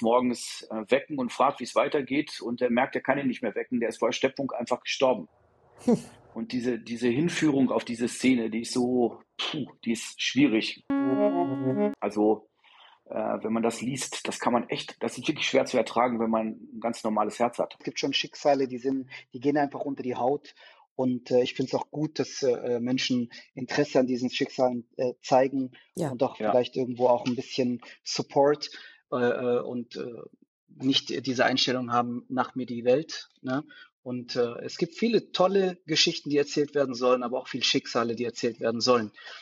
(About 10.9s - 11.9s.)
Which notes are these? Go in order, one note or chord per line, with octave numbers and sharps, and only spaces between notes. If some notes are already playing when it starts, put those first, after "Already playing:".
Already playing: C#4
C3
G#3
F3
C3
C3
G#3